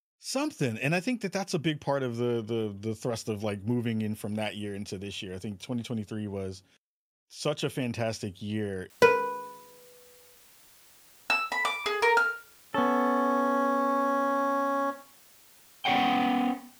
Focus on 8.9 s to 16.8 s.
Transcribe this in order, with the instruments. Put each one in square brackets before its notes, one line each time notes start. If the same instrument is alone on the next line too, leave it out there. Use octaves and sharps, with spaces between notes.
[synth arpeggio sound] A#4 [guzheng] B4
[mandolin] E6
B5
D6
G#4
A#4
F6
[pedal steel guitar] B3 A4 [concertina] C#4
[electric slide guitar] B3 C#4 G4 C#5 F#5 G5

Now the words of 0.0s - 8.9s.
Something. And i think that that's a big part of the the the thrust of like moving in from that year into this year. I think 2023 was such a fantastic year.